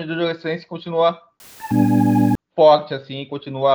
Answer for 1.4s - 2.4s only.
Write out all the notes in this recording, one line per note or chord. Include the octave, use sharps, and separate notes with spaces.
A5
A#2 G3 B3 D4 G#5